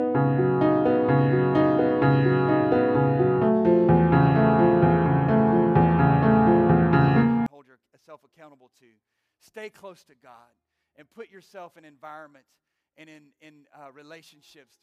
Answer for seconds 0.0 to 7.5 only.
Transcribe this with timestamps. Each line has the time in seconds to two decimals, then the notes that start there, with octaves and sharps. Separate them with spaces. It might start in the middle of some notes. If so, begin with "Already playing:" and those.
Already playing: B3 D#4
0.15 C#3
0.38 F#3
0.61 D#4
0.85 B3
1.08 C#3
1.32 F#3
1.55 D#4
1.79 B3
2.02 C#3
2.25 F#3
2.49 D#4
2.72 B3
2.95 C#3
3.19 F#3
3.41 A3
3.65 F3
3.89 E2
4.12 C#3
4.36 A3
4.59 F3
4.82 E2
5.06 C#3
5.28 A3
5.52 F3
5.75 E2
5.99 C#3
6.22 A3
6.46 F3
6.69 E2
6.93 C#3
7.16 A#3